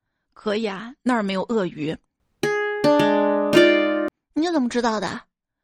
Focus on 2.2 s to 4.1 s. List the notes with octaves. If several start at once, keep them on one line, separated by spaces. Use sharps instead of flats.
G#4
D4
G#3
D#4 F4 D5